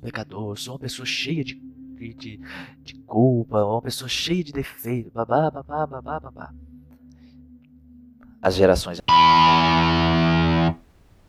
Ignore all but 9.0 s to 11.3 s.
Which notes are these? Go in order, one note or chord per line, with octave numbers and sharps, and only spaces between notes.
E2 B5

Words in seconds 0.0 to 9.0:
um pecador, sou uma pessoa cheia de de, de culpa, uma pessoa cheia de defeito, babá, babá, babá, babá. As gerações.